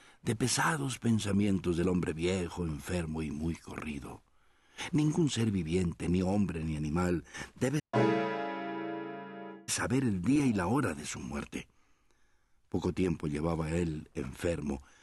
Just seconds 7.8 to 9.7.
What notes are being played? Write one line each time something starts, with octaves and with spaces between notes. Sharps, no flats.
C#3 G3 A3 E4 G#4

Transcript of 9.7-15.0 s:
saber el día y la hora de su muerte. Poco tiempo llevaba él enfermo,